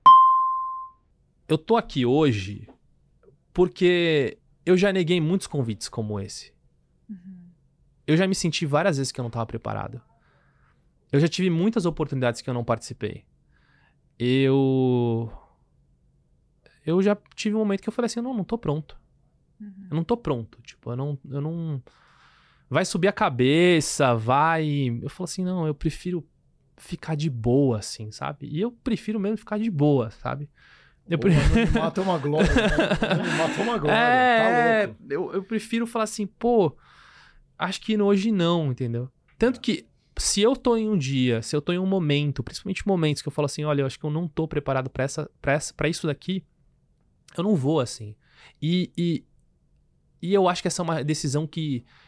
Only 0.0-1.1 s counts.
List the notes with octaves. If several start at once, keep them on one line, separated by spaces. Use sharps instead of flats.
C6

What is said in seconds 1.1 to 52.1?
Eu tô aqui hoje porque eu já neguei muitos convites como esse. Uhum. Eu já me senti várias vezes que eu não estava preparado. Eu já tive muitas oportunidades que eu não participei. Eu. Eu já tive um momento que eu falei assim: não, não tô pronto. Uhum. Eu não tô pronto. Tipo, eu não, eu não. Vai subir a cabeça, vai. Eu falo assim: não, eu prefiro ficar de boa, assim, sabe? E eu prefiro mesmo ficar de boa, sabe? Eu Pô, prefiro... mata uma glória, né? mata uma glória. É, tá eu, eu prefiro falar assim, pô, acho que hoje não, entendeu? Tanto que se eu tô em um dia, se eu tô em um momento, principalmente momentos que eu falo assim, olha, eu acho que eu não tô preparado para essa, pra essa, para isso daqui, eu não vou assim. E, e, e eu acho que essa é uma decisão que